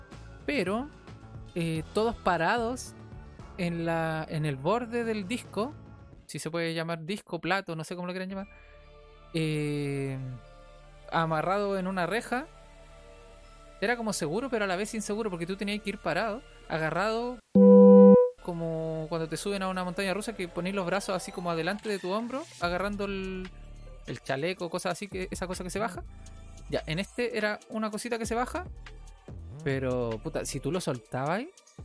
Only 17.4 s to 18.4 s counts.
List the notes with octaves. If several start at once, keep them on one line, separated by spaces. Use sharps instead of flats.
G3 B4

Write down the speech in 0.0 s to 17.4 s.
pero eh, todos parados en, la, en el borde del disco, si se puede llamar disco, plato, no sé cómo lo quieren llamar, eh, amarrado en una reja. Era como seguro, pero a la vez inseguro, porque tú tenías que ir parado, agarrado